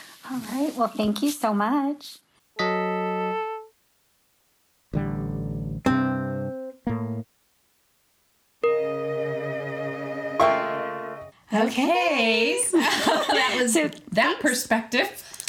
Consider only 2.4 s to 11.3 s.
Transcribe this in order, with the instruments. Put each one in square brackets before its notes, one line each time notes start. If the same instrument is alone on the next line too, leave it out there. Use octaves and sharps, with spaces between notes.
[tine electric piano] F#3 D#5 B6 [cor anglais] A4
[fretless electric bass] A1 D3 G3
[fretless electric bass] G2 C3 [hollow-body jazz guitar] C4
[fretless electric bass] A2 A#3
[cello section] C#3 D#5 [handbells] A#4
[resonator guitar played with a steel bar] A3 A#3 F4 [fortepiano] E5 G5 C#6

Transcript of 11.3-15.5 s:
Okay. that was So that perspective.